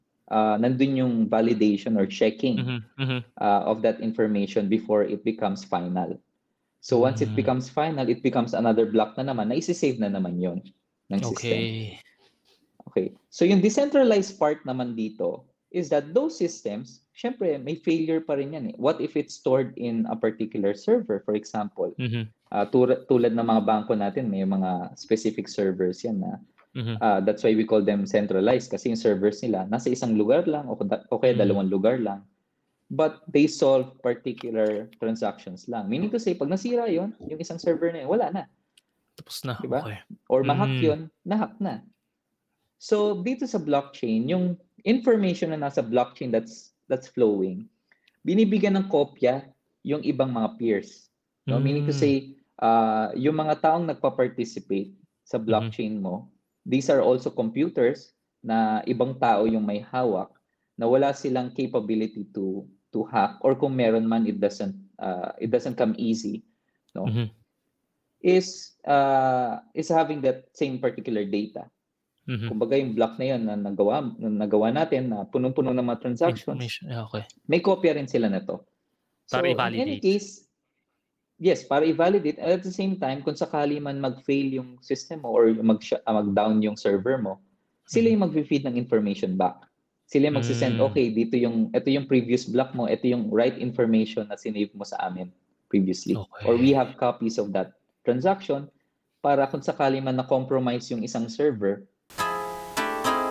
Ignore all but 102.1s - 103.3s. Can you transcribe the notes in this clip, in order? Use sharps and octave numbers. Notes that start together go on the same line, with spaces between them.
F3 E4 G#4 E5
A3 D4 E4 G4
C4 D#4 E4 G#4 F5